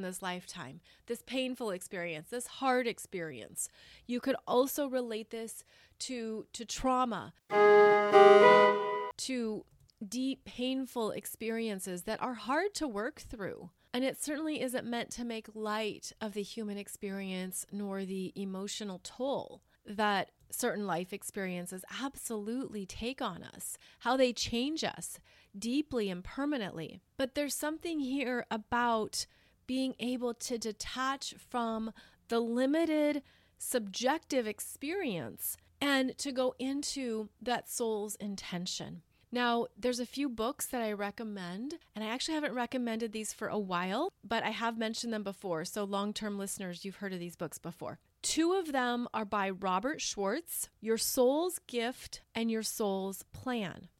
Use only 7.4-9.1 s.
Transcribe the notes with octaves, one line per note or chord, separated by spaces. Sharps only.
G#3 G#4
G#3 G4
B4